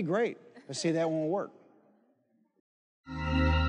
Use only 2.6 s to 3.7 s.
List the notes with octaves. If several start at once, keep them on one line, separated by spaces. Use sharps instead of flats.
D#2 C4 A#5 E6 F6 B6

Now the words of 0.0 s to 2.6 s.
great. But see, that won't work.